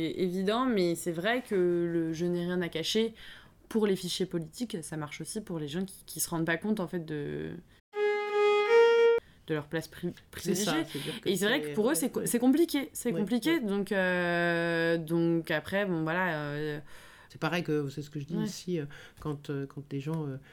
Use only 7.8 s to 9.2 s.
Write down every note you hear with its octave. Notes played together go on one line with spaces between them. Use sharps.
G#4
G#4
A#4